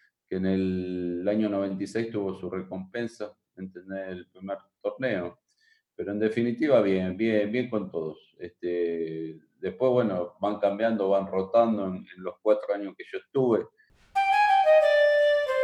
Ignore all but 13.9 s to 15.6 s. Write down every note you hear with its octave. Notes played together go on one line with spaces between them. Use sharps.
G5
G#5
G5
D#5
D5
C5